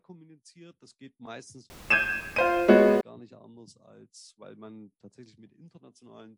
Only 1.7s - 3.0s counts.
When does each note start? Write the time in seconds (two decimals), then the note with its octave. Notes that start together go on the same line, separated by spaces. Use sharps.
1.90 G6 G#6 D#7 E7
2.36 F4 C5 D#7
2.68 G#3 B3 F#4 C#5